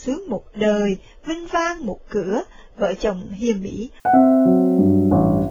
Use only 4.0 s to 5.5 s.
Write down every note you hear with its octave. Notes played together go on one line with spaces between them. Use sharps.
F#5
C4 E5
F#3
G2
A1